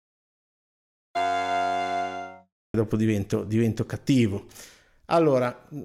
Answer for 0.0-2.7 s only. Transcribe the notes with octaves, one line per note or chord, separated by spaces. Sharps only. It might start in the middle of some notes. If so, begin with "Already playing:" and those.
F#2 F#3 F5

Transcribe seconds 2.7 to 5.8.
dopo divento, divento cattivo. Allora,